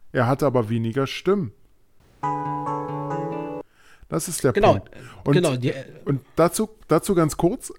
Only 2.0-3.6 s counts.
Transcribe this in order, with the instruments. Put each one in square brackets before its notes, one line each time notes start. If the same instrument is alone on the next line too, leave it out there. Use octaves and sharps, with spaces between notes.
[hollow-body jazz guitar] D3 [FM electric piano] G#4 B4
[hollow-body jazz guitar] D3
[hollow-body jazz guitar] D3 [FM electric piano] A4 C#5
[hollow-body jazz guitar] D3
[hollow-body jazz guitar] E3 [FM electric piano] G#4 B4
[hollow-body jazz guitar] D4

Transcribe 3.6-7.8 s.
Das ist der Genau, Punkt. Und, genau. Die, und dazu, dazu ganz kurz.